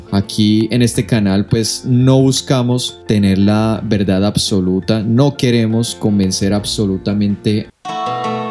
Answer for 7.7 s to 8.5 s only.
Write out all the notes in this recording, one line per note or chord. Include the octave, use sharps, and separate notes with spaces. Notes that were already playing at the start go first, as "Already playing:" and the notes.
A3 E4 F#4
B2
A3